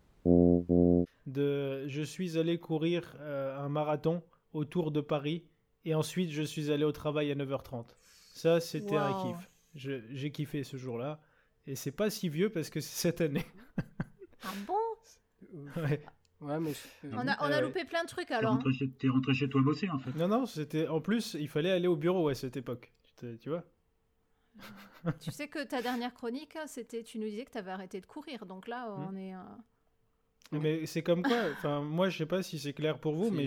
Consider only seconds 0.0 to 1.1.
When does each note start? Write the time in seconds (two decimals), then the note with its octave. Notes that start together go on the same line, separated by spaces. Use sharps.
0.25 F2
0.69 F2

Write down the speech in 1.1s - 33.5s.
de je suis allé courir euh, un marathon autour de Paris et ensuite je suis allé au travail à 9h30. Ça, c'était un kiff. J'ai kiffé ce jour-là et c'est pas si vieux parce que c'est cette année. ah bon? Ouais. Ouais, mais on a, on a loupé plein de trucs alors. T'es rentré, chez toi bosser en fait. Non, non, c'était en plus, il fallait aller au bureau à cette époque. Tu, tu vois? Tu sais que ta dernière chronique, c'était, tu nous disais que tu avais arrêté de courir. Donc là, hmm. on est. Euh, mais c'est comme quoi, enfin, moi je sais pas si c'est clair pour vous, mais